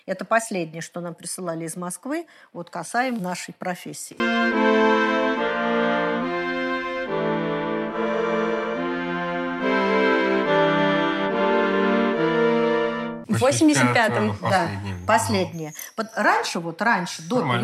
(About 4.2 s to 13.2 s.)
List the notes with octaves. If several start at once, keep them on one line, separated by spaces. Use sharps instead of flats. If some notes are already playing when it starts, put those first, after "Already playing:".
Already playing: A#3 F4 C5
A3 C4 E4 A4 C5
F3 A#3 D4
C4 F4 C5
E3 A3 D4 G4
F3 A3 E4 A#4 D5
F3 C4 F4
G3 C4 E4 A4 C5
E3 G3 D4
G3 A#3 D4 F4 A4
E3 A#3 E4 A#4 D5